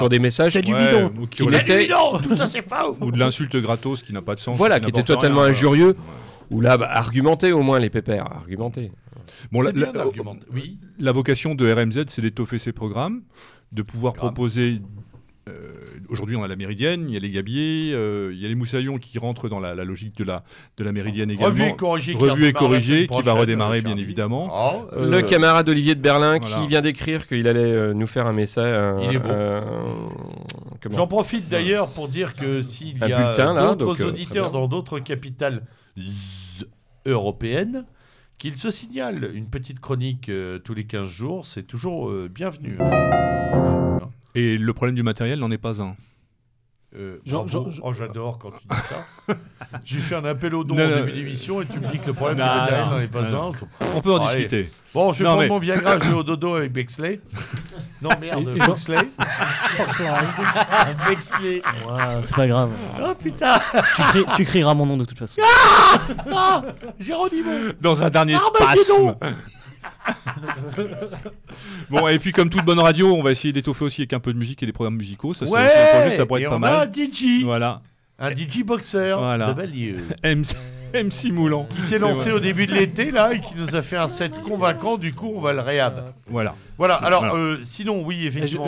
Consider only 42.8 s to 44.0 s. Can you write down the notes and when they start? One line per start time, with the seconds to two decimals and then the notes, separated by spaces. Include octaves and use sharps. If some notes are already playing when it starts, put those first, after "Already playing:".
Already playing: E1 D2 C#3 F3 E5
42.92 D#5
43.12 F5
43.52 F#1 F2 C3 F3